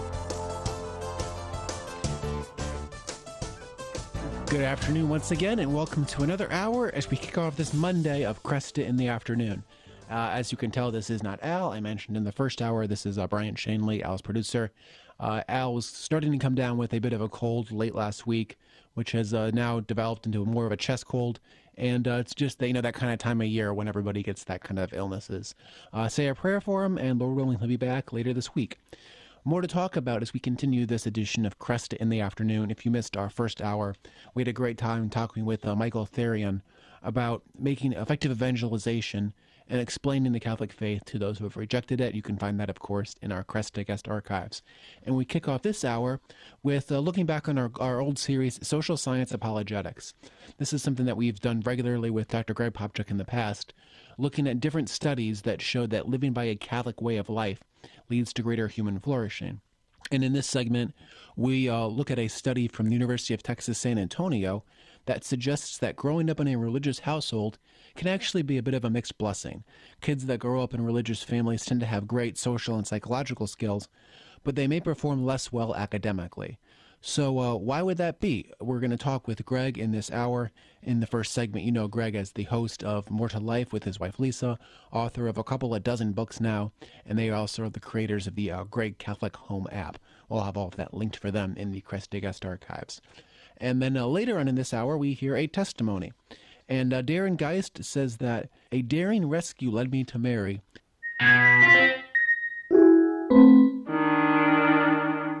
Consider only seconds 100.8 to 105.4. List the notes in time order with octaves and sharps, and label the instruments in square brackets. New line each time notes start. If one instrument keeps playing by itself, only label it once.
[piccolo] A#6
[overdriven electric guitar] B2 [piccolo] G#6
[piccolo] B6
[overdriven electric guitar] F4 [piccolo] B6
[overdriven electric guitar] C4
[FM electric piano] A#6
E4 F#4 G#4
A3 C4 B4
[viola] D#3 D4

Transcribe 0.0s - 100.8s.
Good afternoon once again, and welcome to another hour as we kick off this Monday of Kresta in the Afternoon. Uh, as you can tell, this is not Al. I mentioned in the first hour, this is uh, Brian Shanley, Al's producer. Uh, Al was starting to come down with a bit of a cold late last week, which has uh, now developed into more of a chest cold. And uh, it's just you know that kind of time of year when everybody gets that kind of illnesses. Uh, say a prayer for him, and Lord willing, he'll be back later this week. More to talk about as we continue this edition of Kresta in the afternoon. If you missed our first hour, we had a great time talking with Michael Therrien about making effective evangelization and explaining the Catholic faith to those who have rejected it. You can find that, of course, in our Kresta guest archives. And we kick off this hour with uh, looking back on our, our old series, Social Science Apologetics. This is something that we've done regularly with Dr. Greg Popcak in the past, looking at different studies that showed that living by a Catholic way of life leads to greater human flourishing. And in this segment, we uh, look at a study from the University of Texas San Antonio that suggests that growing up in a religious household can actually be a bit of a mixed blessing. Kids that grow up in religious families tend to have great social and psychological skills, but they may perform less well academically. So, uh, why would that be? We're going to talk with Greg in this hour. In the first segment, you know Greg as the host of More to Life with his wife Lisa, author of a couple of dozen books now, and they are also the creators of the uh, Greg Catholic Home app. We'll have all of that linked for them in the Kresta Guest archives. And then uh, later on in this hour, we hear a testimony. And uh, Darren Geist says that a daring rescue led me to Mary,